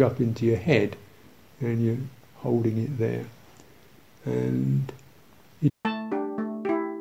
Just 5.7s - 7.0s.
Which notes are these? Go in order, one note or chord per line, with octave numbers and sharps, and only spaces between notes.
A3 A5
D4 G4
A3
E4 G4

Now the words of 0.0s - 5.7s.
you up into your head, and you're holding it there, and you